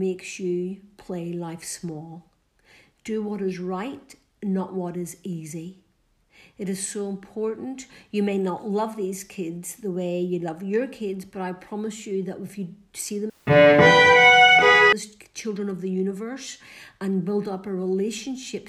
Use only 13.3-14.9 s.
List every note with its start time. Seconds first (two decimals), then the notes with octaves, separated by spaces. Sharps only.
13.48 D3
13.82 B4 G5
14.16 F#5
14.61 G#4 B4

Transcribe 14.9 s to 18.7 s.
as children of the universe and build up a relationship